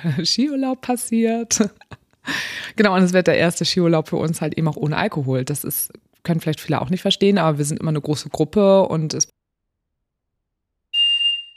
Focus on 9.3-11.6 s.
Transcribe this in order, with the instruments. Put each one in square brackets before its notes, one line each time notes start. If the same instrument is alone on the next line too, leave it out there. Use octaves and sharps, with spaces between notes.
[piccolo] F7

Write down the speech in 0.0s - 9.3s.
Skiurlaub passiert. genau, und es wird der erste Skiurlaub für uns halt eben auch ohne Alkohol. Das ist können vielleicht viele auch nicht verstehen, aber wir sind immer eine große Gruppe und es